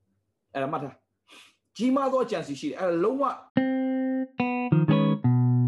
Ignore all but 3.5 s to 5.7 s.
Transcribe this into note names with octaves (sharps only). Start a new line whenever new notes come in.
C4
B3
D#3 F3
D#3 G#3 C#4 G#4 B4 C#5
B2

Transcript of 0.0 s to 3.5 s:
အဲ့ဒါမှတ်ထားကြီးမားသောအကြံစီရှိတယ်အဲ့ဒါလုံးဝ